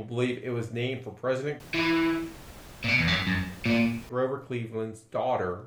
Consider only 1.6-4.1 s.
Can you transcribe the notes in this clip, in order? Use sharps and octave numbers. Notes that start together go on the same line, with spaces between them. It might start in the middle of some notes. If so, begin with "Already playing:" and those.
E3
A#2
B2
E2
F#2
F#2
A#2